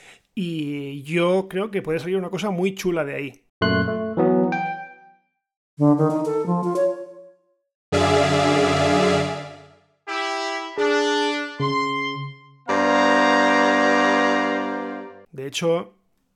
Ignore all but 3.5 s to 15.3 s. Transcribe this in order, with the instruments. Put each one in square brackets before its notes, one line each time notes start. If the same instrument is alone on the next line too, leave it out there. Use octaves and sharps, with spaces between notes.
[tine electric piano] F#2 A#2 A3 C6 F#6
A3
E3 F#3 B3
G5
[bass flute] D3
D#3
D#4
A4
F3
F4
C#5
[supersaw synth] F#2 D3 G#4 D5 E5 F5
[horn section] E4 G4
[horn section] D4 [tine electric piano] G#4
[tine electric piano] C#3 [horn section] C6
[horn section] G2 B3 C5 D5 F5 A#5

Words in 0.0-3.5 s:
Y yo creo que puede salir una cosa muy chula de ahí.